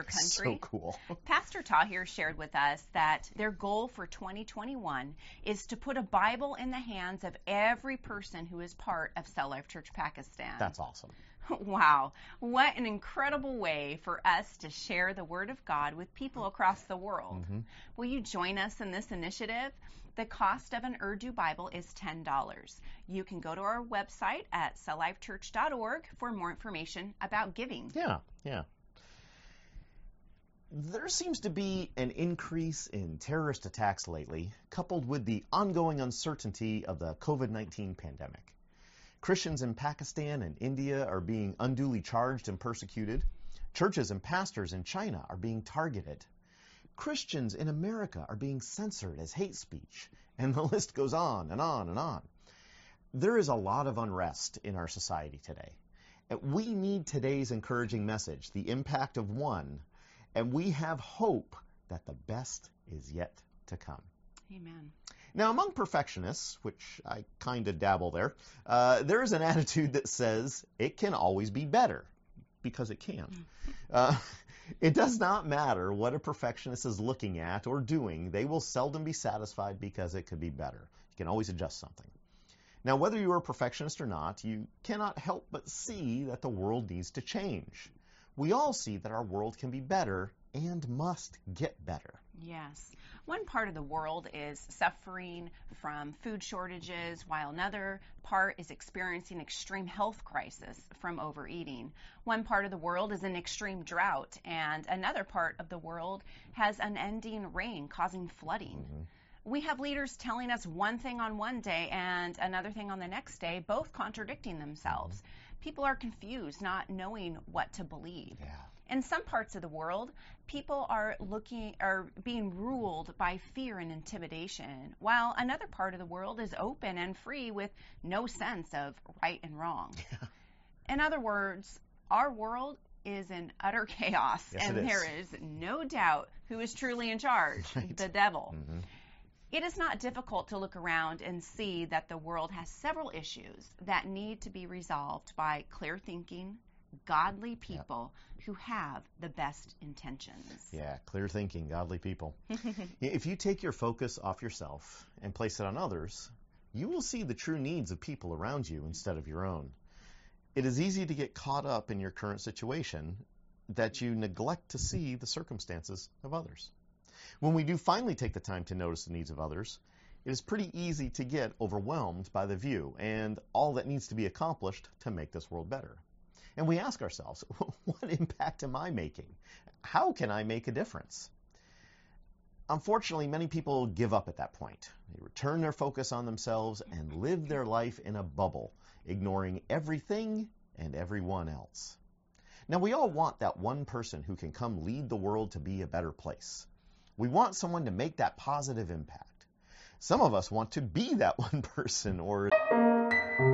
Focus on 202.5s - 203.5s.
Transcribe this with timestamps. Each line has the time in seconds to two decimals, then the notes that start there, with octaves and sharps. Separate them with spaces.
202.52 D#5
202.71 A#3
203.11 B6
203.39 C3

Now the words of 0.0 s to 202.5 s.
country? So cool. Pastor Tahir shared with us that their goal for 2021 is to put a Bible in the hands of every person who is part of Cell Life Church Pakistan. That's awesome. Wow, what an incredible way for us to share the Word of God with people across the world. Mm-hmm. Will you join us in this initiative? The cost of an Urdu Bible is $10. You can go to our website at celllifechurch.org for more information about giving. Yeah, yeah. There seems to be an increase in terrorist attacks lately, coupled with the ongoing uncertainty of the COVID 19 pandemic. Christians in Pakistan and India are being unduly charged and persecuted. Churches and pastors in China are being targeted. Christians in America are being censored as hate speech. And the list goes on and on and on. There is a lot of unrest in our society today. We need today's encouraging message, the impact of one, and we have hope that the best is yet to come. Amen. Now, among perfectionists, which I kind of dabble there, uh, there is an attitude that says it can always be better because it can. Uh, it does not matter what a perfectionist is looking at or doing, they will seldom be satisfied because it could be better. You can always adjust something. Now, whether you are a perfectionist or not, you cannot help but see that the world needs to change. We all see that our world can be better and must get better. Yes. One part of the world is suffering from food shortages, while another part is experiencing extreme health crisis from overeating. One part of the world is in extreme drought, and another part of the world has unending rain causing flooding. Mm-hmm. We have leaders telling us one thing on one day and another thing on the next day, both contradicting themselves. People are confused, not knowing what to believe. Yeah. In some parts of the world, people are looking are being ruled by fear and intimidation, while another part of the world is open and free with no sense of right and wrong. In other words, our world is in utter chaos, Yes, and is. there is no doubt who is truly in charge Right. the devil. Mhm. It is not difficult to look around and see that the world has several issues that need to be resolved by clear thinking, godly people who have the best intentions. Yeah, clear thinking, godly people. if you take your focus off yourself and place it on others, you will see the true needs of people around you instead of your own. It is easy to get caught up in your current situation that you neglect to see the circumstances of others. When we do finally take the time to notice the needs of others, it is pretty easy to get overwhelmed by the view and all that needs to be accomplished to make this world better. And we ask ourselves, what impact am I making? How can I make a difference? Unfortunately, many people give up at that point. They return their focus on themselves and live their life in a bubble, ignoring everything and everyone else. Now, we all want that one person who can come lead the world to be a better place. We want someone to make that positive impact. Some of us want to be that one person or